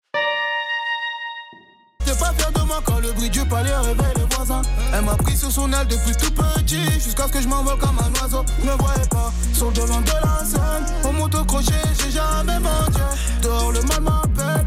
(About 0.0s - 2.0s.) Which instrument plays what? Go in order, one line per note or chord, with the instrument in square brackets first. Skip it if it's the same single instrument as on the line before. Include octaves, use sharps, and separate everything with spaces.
[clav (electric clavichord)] D5 [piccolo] A#5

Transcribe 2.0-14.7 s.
t'es pas fière de moi quand le bruit du palais réveille les voisins. Elle m'a pris sous son aile depuis tout petit. Jusqu'à ce que je m'envole comme un oiseau. Ne voyez pas sur le devant de la scène. Au moto crochet, j'ai jamais menti. Dehors, le mal m'appelle.